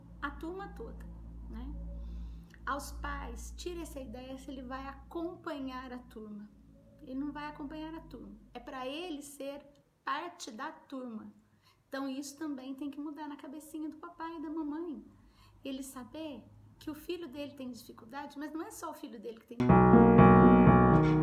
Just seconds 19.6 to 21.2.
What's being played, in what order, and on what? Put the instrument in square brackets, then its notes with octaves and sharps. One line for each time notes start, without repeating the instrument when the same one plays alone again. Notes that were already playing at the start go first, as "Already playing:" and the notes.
Already playing: [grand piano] B2
B1
A#3
B1
B2
B1
D#3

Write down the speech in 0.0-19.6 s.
a turma toda? Aos pais, tire essa ideia se ele vai acompanhar a turma. Ele não vai acompanhar a turma. É para ele ser parte da turma. Então isso também tem que mudar na cabecinha do papai e da mamãe ele saber que o filho dele tem dificuldade, mas não é só o filho dele que tem